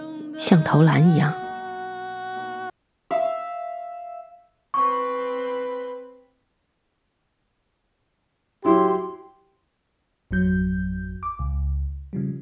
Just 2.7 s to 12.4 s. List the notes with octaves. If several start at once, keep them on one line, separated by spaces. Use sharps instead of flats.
E5 F5
C4 B4 C#6
F#3 E4 G4 C6
G#1 F2 F#3 G6
D6
C#2
C#3 F3 G3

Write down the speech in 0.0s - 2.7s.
像投篮一样。